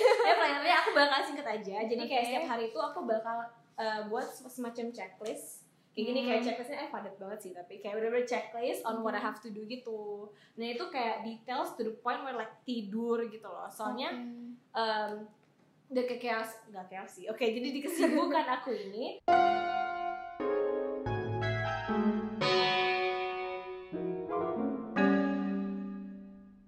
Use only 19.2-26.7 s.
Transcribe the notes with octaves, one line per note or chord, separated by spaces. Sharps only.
F4 F#5
C4 D#4 G#4 A4 C#5
G#1 A2 F#4 G#5
E5 F#5 G#6 B6 C7
G5 G#5 A#5 E6 G6
G#3 A3 F#4
F#3 B3
F3 D#4 E4 F#4 A#4
E4 G#4 B4 F5 C6 D6
F4 A#4 E5 F#5
A3 C4 C#4
G3 B3 C#4 G4 D5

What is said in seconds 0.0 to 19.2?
ya plannernya aku bakal singkat aja jadi kayak setiap hari itu aku bakal uh, buat semacam checklist kayak gini Hmm. kayak checklistnya eh padat banget sih tapi kayak bener-bener checklist on what I Hmm. have to do gitu nah itu kayak details to the point where like tidur gitu loh soalnya Oke. Um, kayak chaos nggak chaos sih oke jadi di kesibukan aku ini